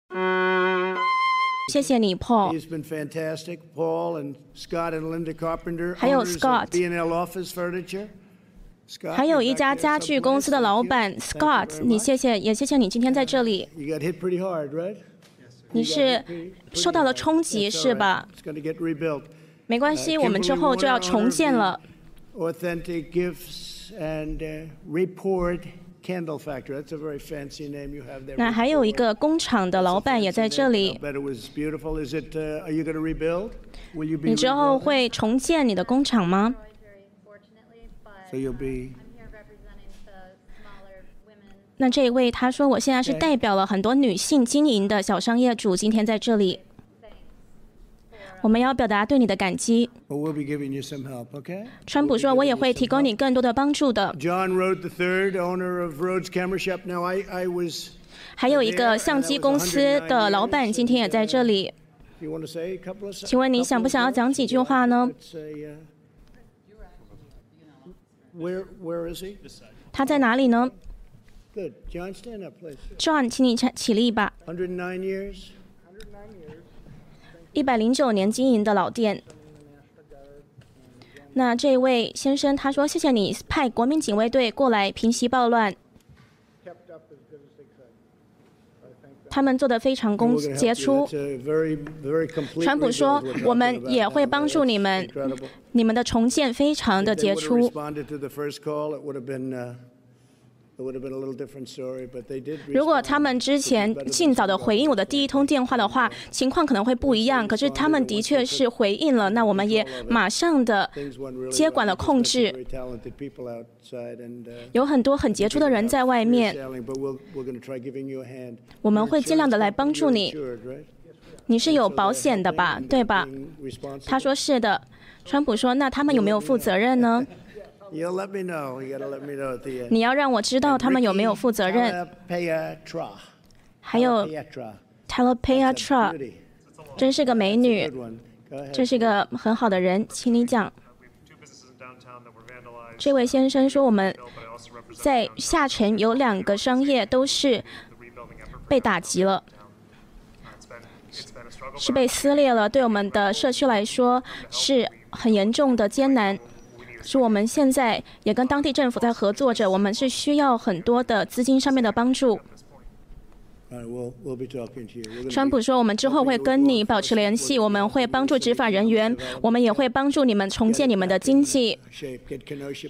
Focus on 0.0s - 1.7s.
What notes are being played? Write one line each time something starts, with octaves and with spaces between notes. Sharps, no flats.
F#3
C6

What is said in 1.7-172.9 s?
谢谢你，Paul。He's been fantastic. Paul and Scott and Linda Carpenter, 还有 Scott. 还有一家家具公司的老板 Scott，你谢谢，也谢谢你今天在这里。You got hit pretty hard, right? 你是受到了冲击是吧.没关系，我们之后就要重建了。Uh, Candle Factory. That's a very fancy name you have there. 那还有一个工厂的老板也在这里。bet it was beautiful. Is it? Uh, are you going to rebuild? Will you be? 你之后会重建你的工厂吗？very fortunately, but So you'll um, be- I'm here representing the smaller women 那这一位他说，我现在是代表了很多女性经营的小商业主，今天在这里 我们要表达对你的感激。川普说，我也会提供你更多的帮助的。John Rhodes III, owner of Rhodes Camera Shop. Now, I, I was. 还有一个相机公司的老板今天也在这里? 请问你想不想要讲几句话呢？Let's say, uh, Where Where is he? 他在哪里呢. John, 请你起起立吧。一百零九年经营的老店。那这位先生他说谢谢你派国民警卫队过来平息暴乱。他们做得非常工杰出。川普说我们也会帮助你们你们的重建非常的杰出。如果他们之前尽早的回应我的第一通电话的话情况可能会不一样可是他们的确是回应了那我们也马上的接管了控制。有很多很杰出的人在外面。我们会尽量的来帮助你。你是有保险的吧？对吧？他说是的。川普说那他们有没有负责任呢？你要让我知道他们有没有负责任。还有 t a l a p e a Tra，真是个美女。这是个很好的人，请你讲。这位先生说，我们在下沉有两个商业都是被打击了，是被撕裂了，对我们的社区来说是很严重的艰难。是我们现在也跟当地政府在合作着，我们是需要很多的资金上面的帮助。川普说：“我们之后会跟你保持联系，我们会帮助执法人员，我们也会帮助你们重建你们的经济，